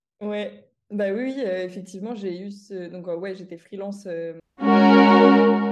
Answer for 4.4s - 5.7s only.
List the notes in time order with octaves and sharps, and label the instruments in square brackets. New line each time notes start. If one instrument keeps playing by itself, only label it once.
[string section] G#3 C#4 F#4 A#4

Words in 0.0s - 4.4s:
Ouais, bah oui, euh, effectivement, j'ai eu ce... donc ouais, j'étais freelance.